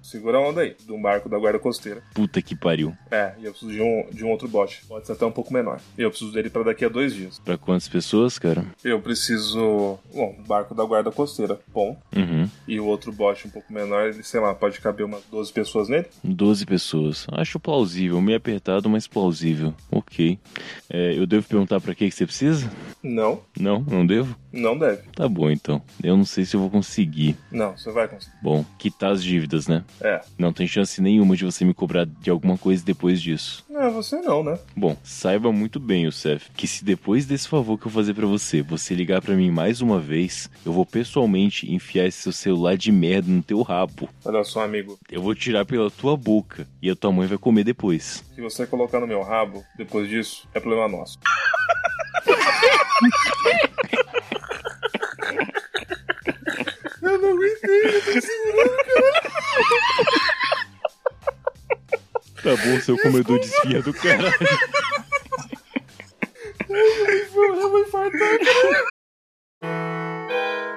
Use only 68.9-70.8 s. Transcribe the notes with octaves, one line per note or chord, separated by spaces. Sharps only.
E3 F#4 A4
G#3 E4 A#4 B4 G5